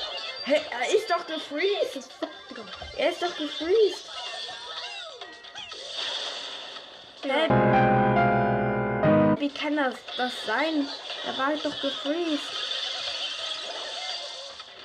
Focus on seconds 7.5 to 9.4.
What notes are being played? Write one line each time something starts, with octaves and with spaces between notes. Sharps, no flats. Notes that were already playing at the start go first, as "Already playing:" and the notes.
Already playing: C2 B2 G#3 C4 F4 G#5
G5
F5
G#2 D#3 B3 D#5